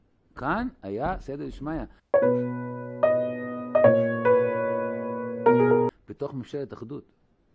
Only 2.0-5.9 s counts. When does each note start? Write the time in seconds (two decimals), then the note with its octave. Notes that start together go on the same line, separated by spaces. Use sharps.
2.14 C#5
2.22 B2 B4
3.03 D#5
3.75 D#5
3.84 A#2 C#5
4.25 B4
5.46 B2 A#4
5.59 G#4
5.71 A#4